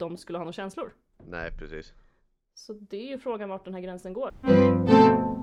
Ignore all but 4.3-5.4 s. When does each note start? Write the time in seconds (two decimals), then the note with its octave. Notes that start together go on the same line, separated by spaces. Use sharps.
4.46 G2 F3 C4 B4
4.87 B2 A3 C4 A4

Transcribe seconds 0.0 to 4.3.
de skulle ha några känslor. nej precis. Så det är ju frågan vart den här gränsen går